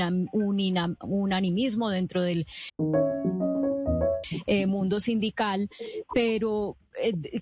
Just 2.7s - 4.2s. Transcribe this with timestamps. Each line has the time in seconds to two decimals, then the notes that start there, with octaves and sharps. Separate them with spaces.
2.79 D#3
2.94 C#4 C#5 E5
3.10 C#4
3.24 F#3
3.40 C#4 D#5
3.55 C#4
3.63 C#5
3.71 C#4
3.86 E2 D#5
4.01 C#5 E5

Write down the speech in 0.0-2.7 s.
un unanimismo dentro del